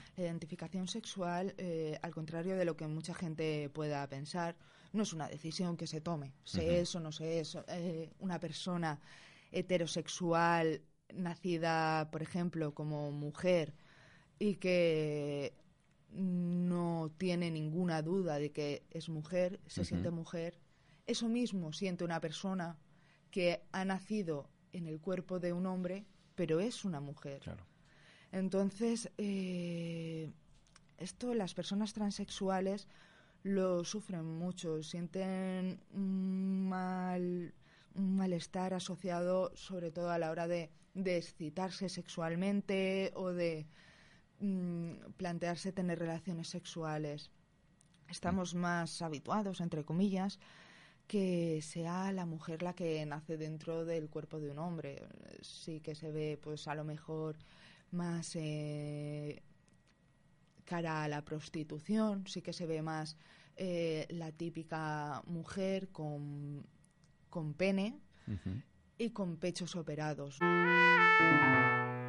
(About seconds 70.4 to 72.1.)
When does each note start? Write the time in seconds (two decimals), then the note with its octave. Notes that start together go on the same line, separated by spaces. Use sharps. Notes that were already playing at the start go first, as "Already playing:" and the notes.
Already playing: F3 A4
70.65 B4
70.98 A4
71.19 E3
71.31 D3
71.42 C3
71.53 B2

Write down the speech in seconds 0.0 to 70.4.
la identificación sexual, eh, al contrario de lo que mucha gente pueda pensar, no es una decisión que se tome. Sé eso, no sé eso. Eh, una persona heterosexual nacida, por ejemplo, como mujer y que no tiene ninguna duda de que es mujer, se siente mujer, eso mismo siente una persona que ha nacido en el cuerpo de un hombre, pero es una mujer. Entonces, eh, esto las personas transexuales lo sufren mucho, sienten un, mal, un malestar asociado sobre todo a la hora de, excitarse sexualmente o de mm, plantearse tener relaciones sexuales. Estamos más habituados, entre comillas, que sea la mujer la que nace dentro del cuerpo de un hombre. Sí que se ve, pues a lo mejor más eh, cara a la prostitución, sí que se ve más eh, la típica mujer con, con pene. Y con pechos operados.